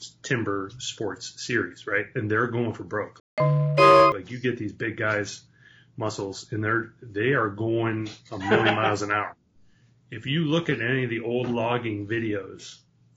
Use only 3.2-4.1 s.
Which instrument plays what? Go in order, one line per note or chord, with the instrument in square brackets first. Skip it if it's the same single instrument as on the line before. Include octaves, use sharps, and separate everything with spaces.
[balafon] D3 D#5
[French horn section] E4 A#4 C#5 [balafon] G4 [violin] C6 [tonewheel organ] D#6